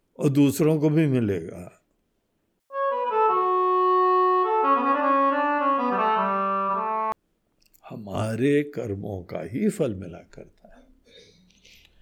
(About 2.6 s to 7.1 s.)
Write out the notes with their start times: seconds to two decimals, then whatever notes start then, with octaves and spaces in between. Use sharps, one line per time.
2.72 C#5
2.91 B4
3.05 B4
3.11 A4
3.29 F#4
4.45 A4
4.64 C#4
4.76 B3
4.83 C#4
4.94 D4
5.02 C#4
5.31 D4
5.60 C#4
5.78 B3
5.91 G3
5.97 A3
6.17 G3
6.70 G3
6.74 A3